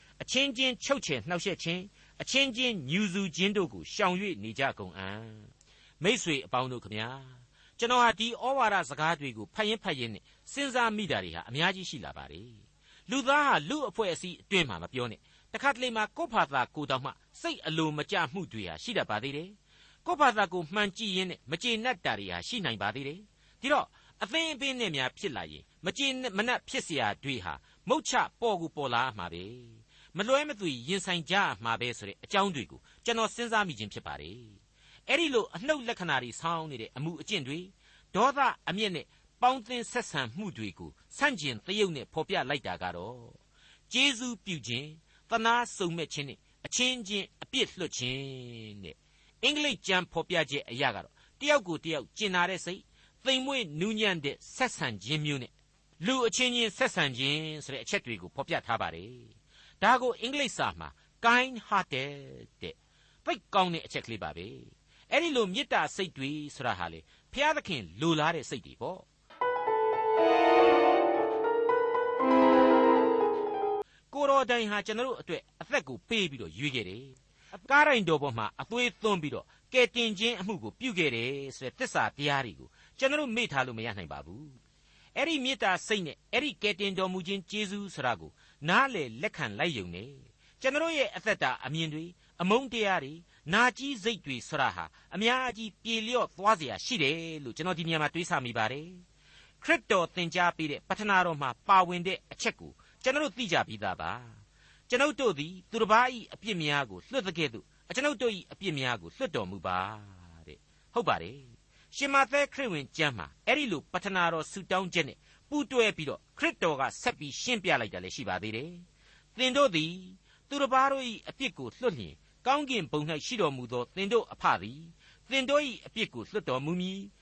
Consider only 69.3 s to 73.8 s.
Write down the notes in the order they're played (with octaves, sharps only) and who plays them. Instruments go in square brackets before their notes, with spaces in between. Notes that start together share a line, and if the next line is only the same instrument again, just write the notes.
[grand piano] B4 B5
G#5
A4 A5
A4 A5
[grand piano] E4 E5 [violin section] F4 A#4 D#5 F#5 A5
[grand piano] C#5
D4 D5
G4 G5
G#5
A4 A5
A#4 A#5
B4 B5
B4 B5
[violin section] C4 E4 G#4 [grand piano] C6
[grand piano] B5
A#5
B4 B5
A#4 A#5
A#5
A4 A5
G#4 G#5
G#5
G5
G#4 G#5